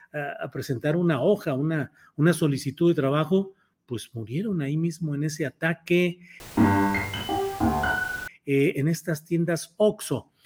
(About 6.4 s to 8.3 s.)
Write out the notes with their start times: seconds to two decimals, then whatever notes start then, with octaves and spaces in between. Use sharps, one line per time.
6.57 G2
6.94 C7
7.14 F#7
7.29 G4
7.60 D2
7.83 F#6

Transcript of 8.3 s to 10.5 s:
Eh, en estas tiendas OXO.